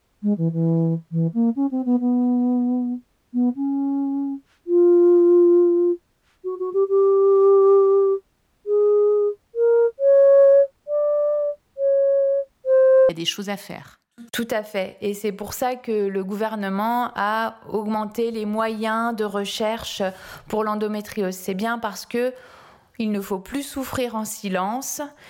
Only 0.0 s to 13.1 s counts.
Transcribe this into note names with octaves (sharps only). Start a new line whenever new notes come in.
G#3
E3
E3
E3
A#3
C#4
C4
B3
B3
B3
C#4
F4
F#4
F#4
G4
G4
G#4
A#4
C#5
D5
C#5
C5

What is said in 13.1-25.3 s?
a des choses à faire. Tout à fait. Et c'est pour ça que le gouvernement a augmenté les moyens de recherche pour l'endométriose. C'est bien parce que il ne faut plus souffrir en silence